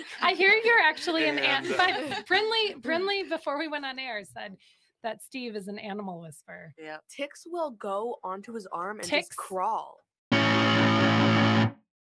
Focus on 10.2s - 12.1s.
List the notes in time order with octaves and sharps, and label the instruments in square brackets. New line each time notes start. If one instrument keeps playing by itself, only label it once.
[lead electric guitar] A2 C#4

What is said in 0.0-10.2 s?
I hear you're actually an And, an- uh, but Brinley Brinley before we went on air said that Steve is an animal whisperer. yeah. Ticks will go onto his arm and Ticks? just crawl.